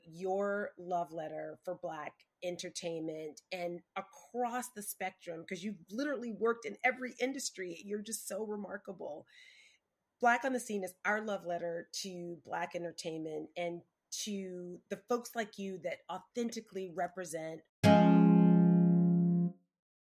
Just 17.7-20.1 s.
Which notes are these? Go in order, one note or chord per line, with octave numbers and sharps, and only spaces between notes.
F3 G#3 C#4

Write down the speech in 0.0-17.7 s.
your love letter for Black entertainment and across the spectrum because you've literally worked in every industry. You're just so remarkable. Black on the Scene is our love letter to Black entertainment and to the folks like you that authentically represent